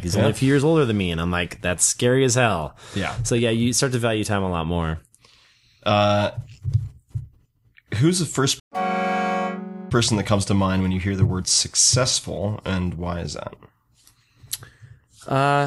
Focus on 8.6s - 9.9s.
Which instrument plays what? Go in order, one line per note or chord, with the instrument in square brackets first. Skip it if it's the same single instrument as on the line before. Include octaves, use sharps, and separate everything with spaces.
[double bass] F#3 G#3 [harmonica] A#3 C#4 [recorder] F#5